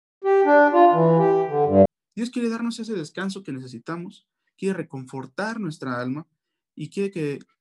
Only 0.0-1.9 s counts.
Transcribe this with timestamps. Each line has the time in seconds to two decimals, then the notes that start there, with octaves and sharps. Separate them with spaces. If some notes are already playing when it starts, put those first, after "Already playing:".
0.24 G4
0.45 D4
0.73 F4
0.93 E3
1.18 G4
1.47 D3
1.65 G2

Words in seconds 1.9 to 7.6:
Dios quiere darnos ese descanso que necesitamos, quiere reconfortar nuestra alma y quiere que